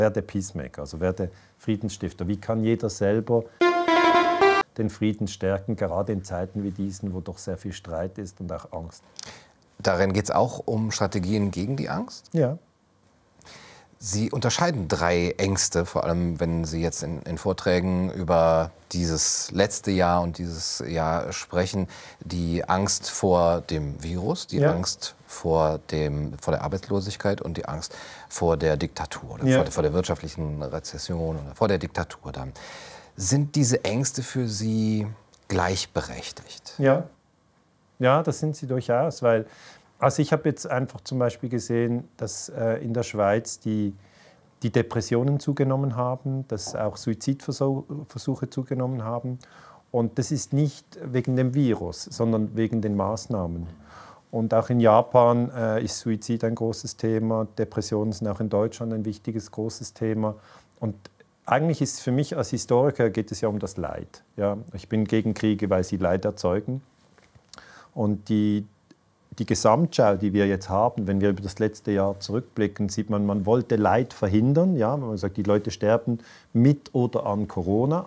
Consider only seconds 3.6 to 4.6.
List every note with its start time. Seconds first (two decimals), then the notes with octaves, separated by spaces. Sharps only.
3.61 F4
3.88 E4
3.96 F4
4.04 E4
4.15 F4
4.41 G4